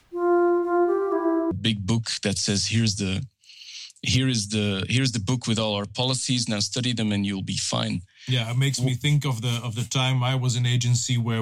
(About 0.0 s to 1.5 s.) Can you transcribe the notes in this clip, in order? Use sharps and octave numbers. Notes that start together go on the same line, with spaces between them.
F4
F4
G4
E4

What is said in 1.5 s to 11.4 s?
big book that says here's the here is the here's the book with all our policies. Now study them and you'll be fine. Yeah it makes me think of the of the time i was in agency where